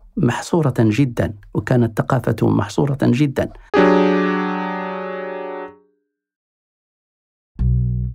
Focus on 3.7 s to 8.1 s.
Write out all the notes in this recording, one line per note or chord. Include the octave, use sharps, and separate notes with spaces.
F#3 D4 G4 G#4
B1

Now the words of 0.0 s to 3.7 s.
محصورة جدا وكانت ثقافتهم محصورة جدا.